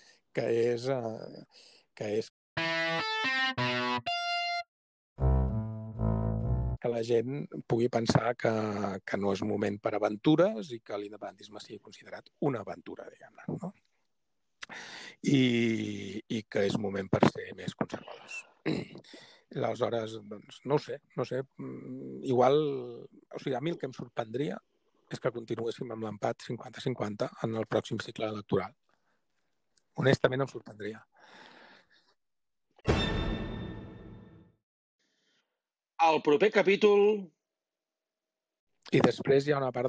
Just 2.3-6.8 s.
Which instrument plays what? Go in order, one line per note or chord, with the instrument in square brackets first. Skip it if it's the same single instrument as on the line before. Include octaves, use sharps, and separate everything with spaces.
[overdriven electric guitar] E3
A4
C4
B2
F5
[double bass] C2
A2
A1
B1